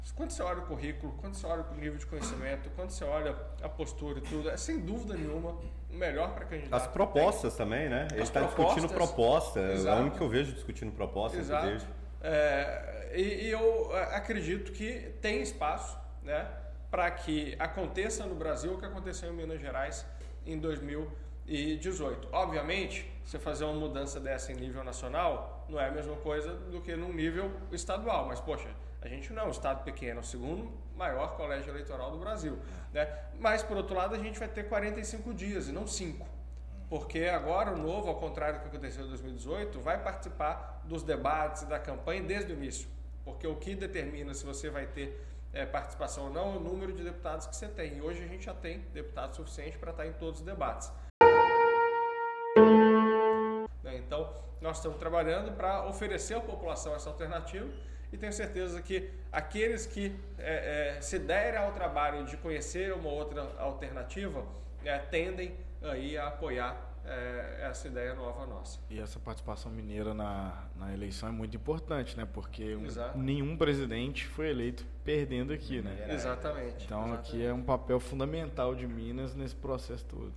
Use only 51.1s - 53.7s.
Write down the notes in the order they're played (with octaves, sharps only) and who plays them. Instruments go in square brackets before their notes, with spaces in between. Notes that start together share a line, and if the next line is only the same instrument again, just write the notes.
[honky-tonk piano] A#4
A3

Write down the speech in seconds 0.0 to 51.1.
quando você olha o currículo, quando você olha o nível de conhecimento, quando você olha a postura e tudo, é sem dúvida nenhuma o melhor para candidato. As propostas também, né? Ele está discutindo proposta. Exato. É o único que eu vejo discutindo proposta. Exato. É, e, e, eu é, acredito que tem espaço né, para que aconteça no Brasil o que aconteceu em Minas Gerais em 2018. Obviamente, você fazer uma mudança dessa em nível nacional não é a mesma coisa do que num nível estadual, mas poxa a gente não é um estado pequeno, o segundo maior colégio eleitoral do Brasil. Né? Mas, por outro lado, a gente vai ter 45 dias e não 5. Porque agora o novo, ao contrário do que aconteceu em 2018, vai participar dos debates da campanha desde o início. Porque o que determina se você vai ter é, participação ou não é o número de deputados que você tem. E hoje a gente já tem deputados suficientes para estar em todos os debates.